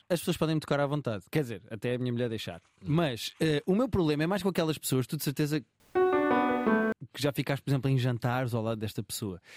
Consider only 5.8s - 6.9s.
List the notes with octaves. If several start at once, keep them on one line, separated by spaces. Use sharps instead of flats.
F#4
D4
B3
B4
A3